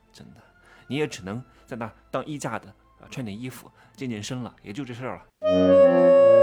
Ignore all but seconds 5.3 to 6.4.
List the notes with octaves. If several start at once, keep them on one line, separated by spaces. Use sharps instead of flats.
F#2 D#5
C#5
F3 C4
C#5
A#2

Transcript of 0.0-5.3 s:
真的，你也只能在那当衣架的啊，穿点衣服、健健身了，也就这事儿了。